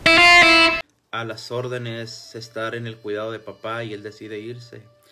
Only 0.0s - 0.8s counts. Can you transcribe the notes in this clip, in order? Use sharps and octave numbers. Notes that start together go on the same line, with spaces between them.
E4
F4
E4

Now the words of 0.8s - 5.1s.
a las órdenes, estar en el cuidado de papá y él decide irse.